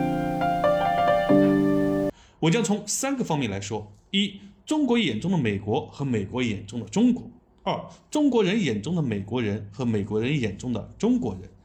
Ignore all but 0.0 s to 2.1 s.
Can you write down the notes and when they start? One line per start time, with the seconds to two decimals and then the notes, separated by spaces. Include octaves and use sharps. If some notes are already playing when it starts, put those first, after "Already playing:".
Already playing: D3 F3 C4 F5 G5
0.41 F5
0.64 D5
0.81 G5
0.85 F5
0.98 F5
1.08 D5
1.29 D3 G3 D4 D5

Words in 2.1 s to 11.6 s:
我将从三个方面来说：一、中国眼中的美国和美国眼中的中国；二、中国人眼中的美国人和美国人眼中的中国人；